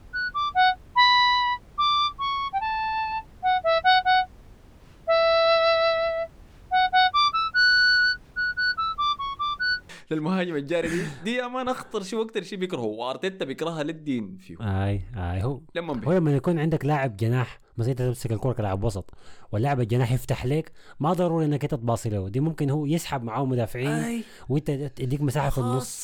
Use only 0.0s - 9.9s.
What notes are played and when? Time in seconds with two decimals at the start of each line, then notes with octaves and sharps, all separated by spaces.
0.13 F#6
0.34 D6
0.54 F#5
0.95 B5
1.78 D6
2.19 C#6
2.53 G5
2.60 A5
3.43 F#5
3.63 E5
3.84 F#5
4.04 F#5
5.07 E5
6.71 F#5
6.92 F#5
7.13 D6
7.33 E6
7.54 F#6
8.36 F#6
8.56 F#6
8.77 E6
8.98 D6
9.19 C#6
9.39 D6
9.59 F#6